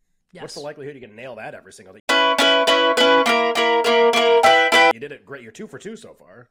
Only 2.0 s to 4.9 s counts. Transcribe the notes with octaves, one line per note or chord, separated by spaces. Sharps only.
C#4 E4 B4
C#4 E4 B4
C#4 E4 B4
C#4 E4 B4
A#3 E4 A#4
A#3 E4 A#4
A#3 E4 A#4
A#3 E4 A#4
E4 B4 E5 G5
E4 B4 E5 G5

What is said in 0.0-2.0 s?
Yes. What's the likelihood you can nail that every single day?